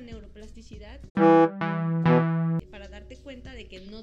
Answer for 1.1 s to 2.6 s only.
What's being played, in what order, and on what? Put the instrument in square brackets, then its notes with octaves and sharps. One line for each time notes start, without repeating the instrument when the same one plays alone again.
[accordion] E3 [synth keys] G3
[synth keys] E3
[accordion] B2 [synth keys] E3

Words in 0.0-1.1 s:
neuroplasticidad